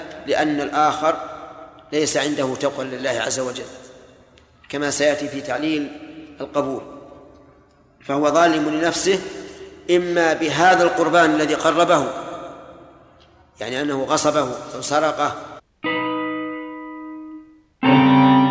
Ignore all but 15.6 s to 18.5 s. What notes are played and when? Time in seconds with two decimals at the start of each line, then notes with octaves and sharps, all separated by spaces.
15.84 D#4 B4
17.83 C#3 G3 C4 A4 A#5